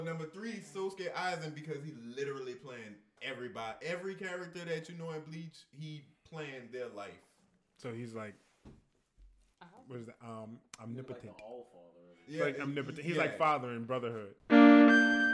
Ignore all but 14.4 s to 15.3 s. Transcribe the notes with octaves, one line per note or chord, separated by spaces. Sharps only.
A#3 D4
G6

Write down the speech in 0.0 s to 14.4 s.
Uh, number three, Sosuke Aizen, because he literally playing everybody, every character that you know in Bleach, he playing their life. So he's like, what is that? Um, He's like omnipotent. the all father. He's like omnipotent. He's yeah, like father in Brotherhood.